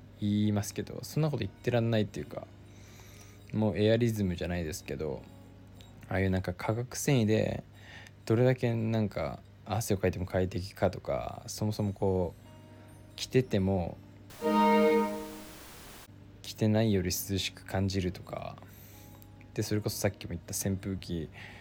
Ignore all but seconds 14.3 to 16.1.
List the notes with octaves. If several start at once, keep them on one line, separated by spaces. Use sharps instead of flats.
G#3 D#4 A#4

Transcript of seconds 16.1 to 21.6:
着てないより涼しく感じるとか。でそれこそさっきも言った扇風機